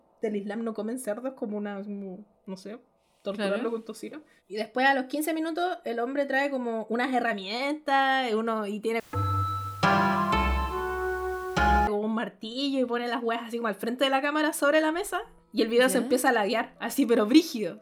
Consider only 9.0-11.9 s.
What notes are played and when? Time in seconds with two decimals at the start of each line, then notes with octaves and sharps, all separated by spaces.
9.13 G2 E6
9.83 G3 E4 F4 C6
10.32 C2 A4
10.70 F#4
11.56 C2 G#3 F4